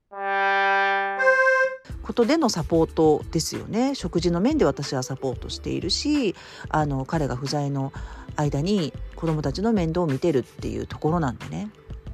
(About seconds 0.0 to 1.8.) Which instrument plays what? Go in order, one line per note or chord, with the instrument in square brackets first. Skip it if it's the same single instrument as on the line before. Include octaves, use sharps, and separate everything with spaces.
[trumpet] G3
[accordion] C5